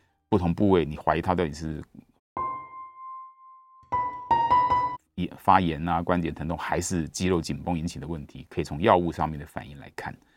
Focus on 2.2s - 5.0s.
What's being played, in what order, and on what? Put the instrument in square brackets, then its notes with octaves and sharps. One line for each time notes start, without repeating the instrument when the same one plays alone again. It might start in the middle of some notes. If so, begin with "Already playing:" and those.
[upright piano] C6
B5
A#5
B5
B5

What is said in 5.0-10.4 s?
发炎啊，关节疼痛还是肌肉紧绷引起的问题，可以从药物上面的反应来看。